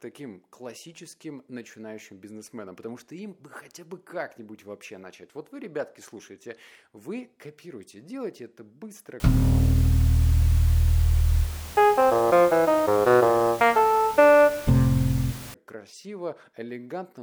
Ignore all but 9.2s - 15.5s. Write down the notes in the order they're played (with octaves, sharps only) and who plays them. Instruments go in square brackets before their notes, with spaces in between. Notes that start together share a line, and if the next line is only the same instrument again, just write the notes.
[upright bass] D#1 C4
[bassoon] G#4
C4
A#2
F3
E3
D#4
G#2
B2
A#2
A#3
A4
D4
[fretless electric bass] F1 A2 C3